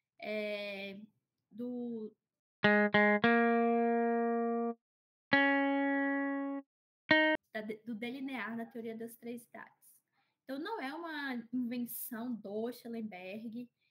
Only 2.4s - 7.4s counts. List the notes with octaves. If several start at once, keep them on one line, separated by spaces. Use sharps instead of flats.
G#3
G#3
A#3
C#4
D#4